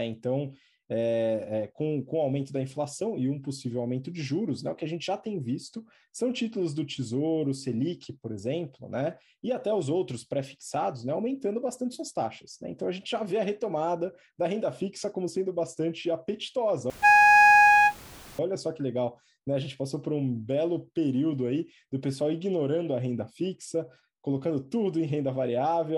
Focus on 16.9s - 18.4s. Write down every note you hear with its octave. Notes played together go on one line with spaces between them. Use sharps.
G#5